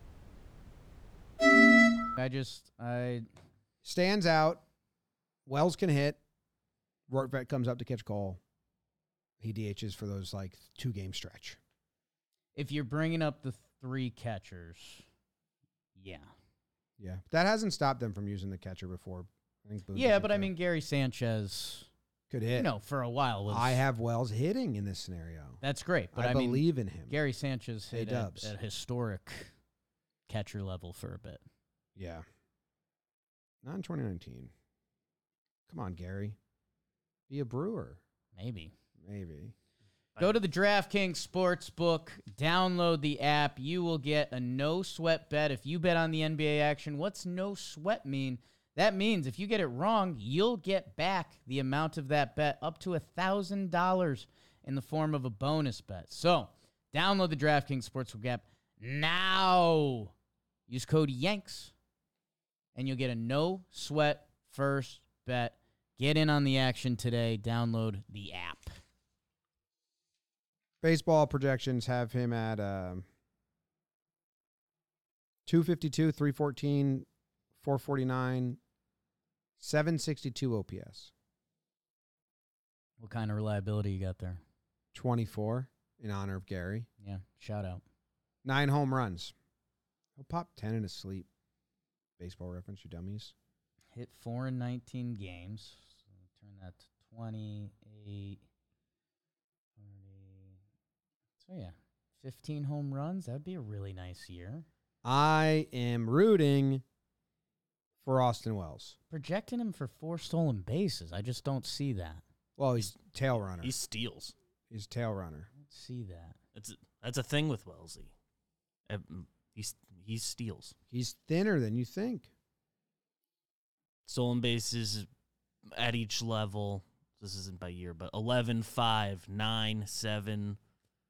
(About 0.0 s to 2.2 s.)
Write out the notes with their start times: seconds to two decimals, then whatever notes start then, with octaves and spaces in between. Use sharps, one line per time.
1.40 C4 C#4 G4 E5
1.52 A#3
1.97 E6